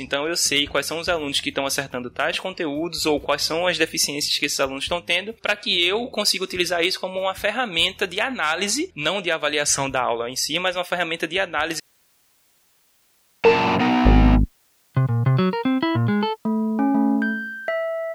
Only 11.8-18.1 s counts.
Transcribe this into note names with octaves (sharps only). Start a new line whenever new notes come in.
F#2 A#2 A#4 A5
B3 D#4
G#1
C3
A#2
C3
F#3
A#4
C4
E4
A#2
G#3
A4
A3
C#4
A3
G6
E5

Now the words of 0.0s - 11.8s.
Então eu sei quais são os alunos que estão acertando tais conteúdos ou quais são as deficiências que esses alunos estão tendo, para que eu consiga utilizar isso como uma ferramenta de análise, não de avaliação da aula em si, mas uma ferramenta de análise